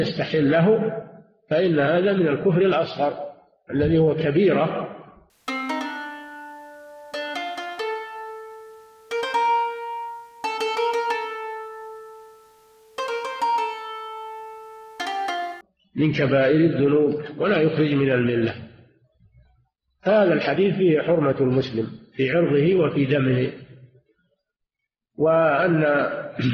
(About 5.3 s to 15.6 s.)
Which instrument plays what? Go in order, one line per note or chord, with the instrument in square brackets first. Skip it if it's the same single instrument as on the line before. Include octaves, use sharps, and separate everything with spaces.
[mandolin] C4
D#4
D4
D4
F4
F4
A4
A#4
C5
A#4
A4
A4
A#4
A#4
A4
C5
A#4
C5
A#4
A4
F4
G4
F4